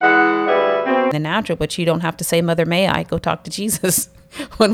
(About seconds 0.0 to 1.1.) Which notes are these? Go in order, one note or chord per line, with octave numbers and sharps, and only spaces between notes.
E3 G#3 F#5
D2 G3 G#4 B4 E5
B2 C4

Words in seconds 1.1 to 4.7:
the natural, but you don't have to say, "Mother, may I go talk to Jesus?" when